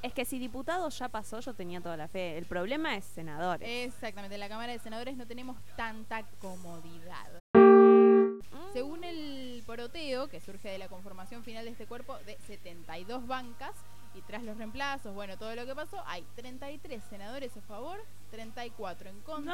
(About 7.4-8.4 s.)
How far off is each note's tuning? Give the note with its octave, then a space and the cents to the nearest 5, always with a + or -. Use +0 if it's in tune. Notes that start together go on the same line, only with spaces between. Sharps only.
A#3 -35 G4 +0